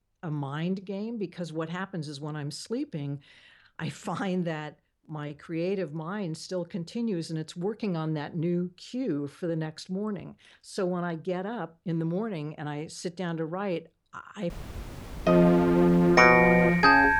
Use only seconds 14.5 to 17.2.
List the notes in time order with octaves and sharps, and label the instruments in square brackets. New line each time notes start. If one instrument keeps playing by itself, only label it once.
[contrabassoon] F2 [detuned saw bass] F3 [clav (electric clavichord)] D#5
[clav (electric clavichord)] B2 [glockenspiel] A#6 C#7 D7
[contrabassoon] C#3 [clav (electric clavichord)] G#4 [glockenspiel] A5 G6 G#6